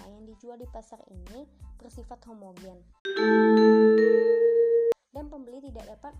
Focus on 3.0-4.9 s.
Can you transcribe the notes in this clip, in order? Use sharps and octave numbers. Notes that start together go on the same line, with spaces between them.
G4
A3 E4 A4
A4
A#4